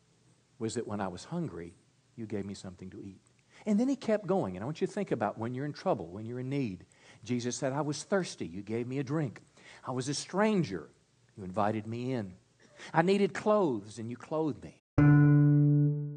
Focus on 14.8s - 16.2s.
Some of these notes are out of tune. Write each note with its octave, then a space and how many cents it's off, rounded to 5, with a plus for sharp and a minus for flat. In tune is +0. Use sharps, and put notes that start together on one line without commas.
D3 -10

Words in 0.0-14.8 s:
was that when I was hungry, you gave me something to eat. And then he kept going. And I want you to think about when you're in trouble, when you're in need. Jesus said, I was thirsty. You gave me a drink. I was a stranger. You invited me in. I needed clothes and you clothed me.